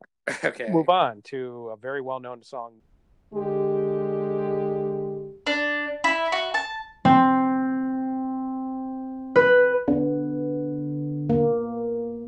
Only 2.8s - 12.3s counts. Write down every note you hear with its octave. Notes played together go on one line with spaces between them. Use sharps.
D3 G#3 G4
D4
E4
F#4
A5
C4
B4
D3 B3
A#3